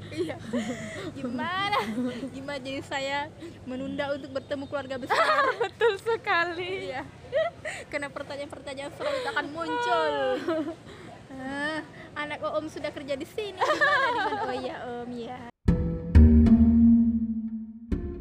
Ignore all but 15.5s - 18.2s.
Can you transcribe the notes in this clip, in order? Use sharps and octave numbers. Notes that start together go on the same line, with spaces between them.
E3
D#2
A3 A#3
F4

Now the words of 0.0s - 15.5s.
iya gimana gimana jadi saya menunda untuk bertemu keluarga besar Betul sekali. Iya. Karena pertanyaan-pertanyaan selalu akan muncul. Anak om sudah kerja di sini gimana mana? Oh iya om ya